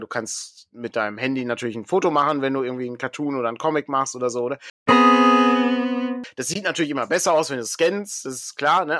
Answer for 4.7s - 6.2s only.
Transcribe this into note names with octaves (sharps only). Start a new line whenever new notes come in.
B3 C4 G#4 B5 D#6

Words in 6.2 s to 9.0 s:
Das sieht natürlich immer besser aus, wenn du es scannst, das ist klar, ne?